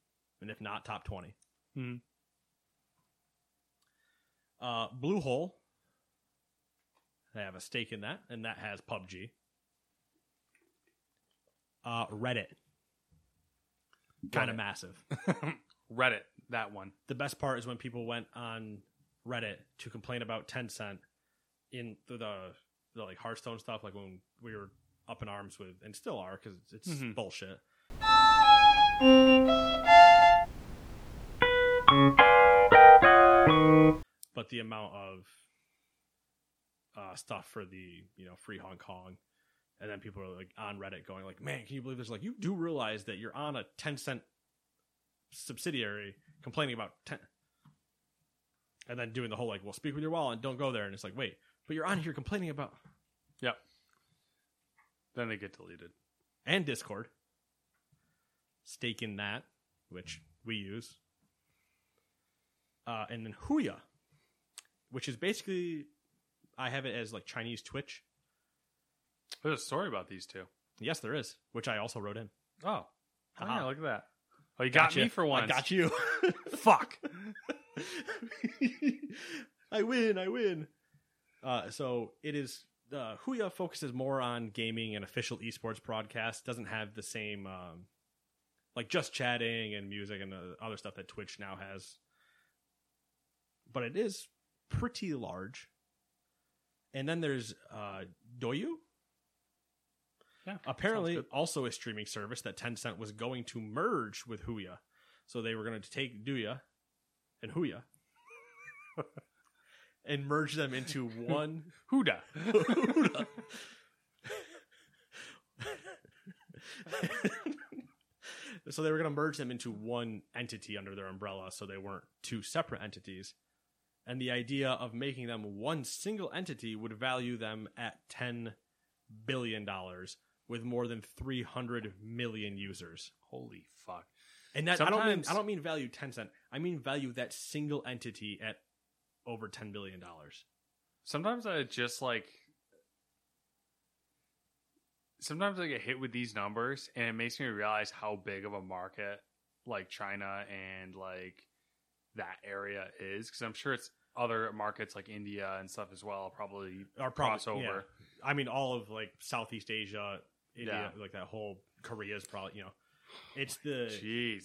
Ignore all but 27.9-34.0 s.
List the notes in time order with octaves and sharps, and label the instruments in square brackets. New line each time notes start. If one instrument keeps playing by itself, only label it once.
[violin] A5 E6
G#5
C4 F7
E5
F5 A5
[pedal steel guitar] B4
C#3 C#6
B4 D5 F5 G#5 C6
A#4 B4 D#5 G5
F4 C#5 D#5 F#5
D#3 B4 C#6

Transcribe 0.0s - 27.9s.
and if not, top twenty. Mhm. Uh, Bluehole. They have a stake in that, and that has PUBG. Uh, Reddit. Kind of massive. Reddit, that one. the best part is when people went on Reddit to complain about Tencent in the, the the like Hearthstone stuff, like when we were up in arms with, and still are because it's Mhm. bullshit.